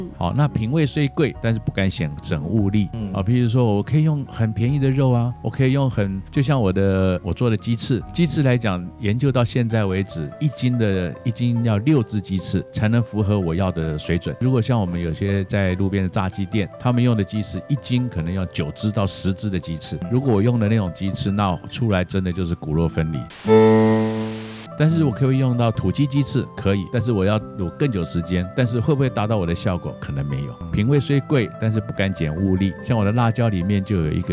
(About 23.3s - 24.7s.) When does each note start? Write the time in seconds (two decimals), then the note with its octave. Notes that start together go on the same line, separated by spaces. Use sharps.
23.47 A2 A4